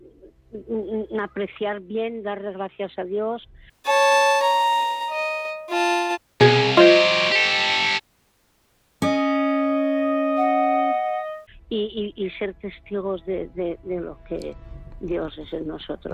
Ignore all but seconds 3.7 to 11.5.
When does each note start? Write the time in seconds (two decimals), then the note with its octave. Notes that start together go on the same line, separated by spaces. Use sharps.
3.86 C#5 A5
4.43 A#5
5.10 D#5
5.70 F4 A5
6.41 C2 B2 G#4
6.77 F#3 F4 G4 C5 D#5
7.32 G4 A4
9.02 C#4 D#5
10.37 F#5